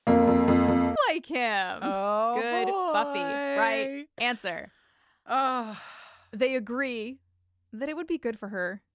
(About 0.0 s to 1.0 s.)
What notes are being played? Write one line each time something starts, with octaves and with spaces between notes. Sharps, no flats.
F2 A#3
F2
F2
F2